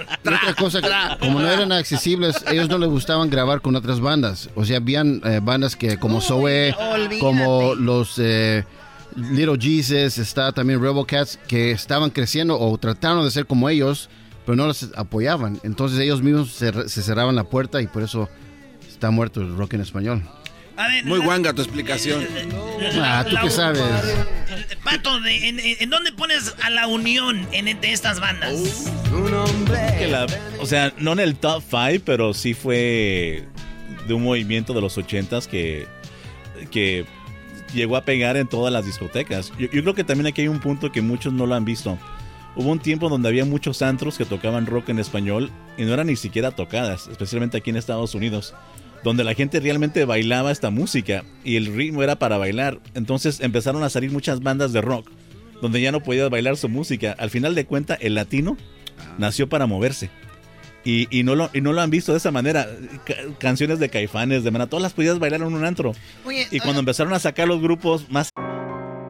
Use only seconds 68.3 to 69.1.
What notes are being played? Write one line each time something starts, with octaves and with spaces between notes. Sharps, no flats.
C#2 C3 F#3 C4 D#4 C#6
C6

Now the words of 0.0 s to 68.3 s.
otra cosa, como no eran accesibles, ellos no les gustaban grabar con otras bandas. O sea, habían eh, bandas que como Zoe, como los... Eh, Little Jesus, está también Rebel Cats, que estaban creciendo o trataron de ser como ellos, pero no los apoyaban. Entonces ellos mismos se, cerraban la puerta y por eso está muerto el rock en español. Muy guanga tu explicación. Ah, tú qué sabes. Pato, en, dónde pones a la unión en, entre estas bandas? o sea, no en el top 5, pero sí fue de un movimiento de los 80s que, que llegó a pegar en todas las discotecas. yo creo que también aquí hay un punto que muchos no lo han visto. Hubo un tiempo donde había muchos antros que tocaban rock en español y no eran ni siquiera tocadas, especialmente aquí en Estados Unidos, donde la gente realmente bailaba esta música y el ritmo era para bailar. Entonces empezaron a salir muchas bandas de rock donde ya no podías bailar su música. Al final de cuentas, el latino nació para moverse. Y, no lo, y no lo han visto de esa manera. canciones de caifanes, de mena, todas las podías bailar en un antro. y cuando empezaron a sacar los grupos más